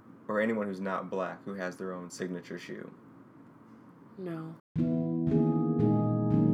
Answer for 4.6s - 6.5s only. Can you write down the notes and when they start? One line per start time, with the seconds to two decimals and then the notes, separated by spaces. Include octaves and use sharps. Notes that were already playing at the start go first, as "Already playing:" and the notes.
4.76 E3 B3 E4
5.27 D#3 A#3 C#4 G#4
5.79 A#2 G#3 D#4 G#4
6.30 D#3 F#3 A#3 C#4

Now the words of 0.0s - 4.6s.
or anyone who's not black who has their own signature shoe? No.